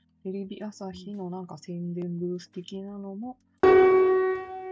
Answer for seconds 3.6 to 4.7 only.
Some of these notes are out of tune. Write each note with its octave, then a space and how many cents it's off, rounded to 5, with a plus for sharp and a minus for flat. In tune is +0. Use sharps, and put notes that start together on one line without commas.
F#4 +20